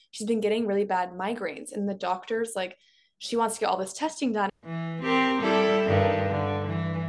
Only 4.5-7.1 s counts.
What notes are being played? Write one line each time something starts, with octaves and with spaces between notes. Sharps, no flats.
E3
C4 G4 A#4
G3 E4 A4
G2 D#3
D3
E3